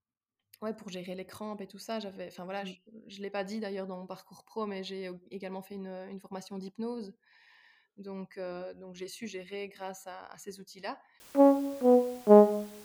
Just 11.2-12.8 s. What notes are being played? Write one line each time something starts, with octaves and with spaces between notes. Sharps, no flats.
C#4
B3
G#3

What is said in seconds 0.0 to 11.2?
ouais, pour gérer les crampes et tout ça. J'avais enfin voilà, Mmh. je je l'ai pas dit d'ailleurs dans mon parcours pro, mais j'ai, également fait une, une formation d'hypnose. Donc, heu, donc j'ai su gérer grâce à à ces outils-là,